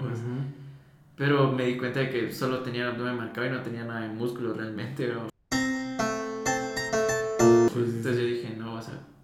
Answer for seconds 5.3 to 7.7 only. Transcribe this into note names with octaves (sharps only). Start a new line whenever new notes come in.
C4 A#5
A3
C4 A5
A#5
A3
A5
A#2 A5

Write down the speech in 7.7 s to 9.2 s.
Sí, sí, entonces sí. yo dije, no, o sea,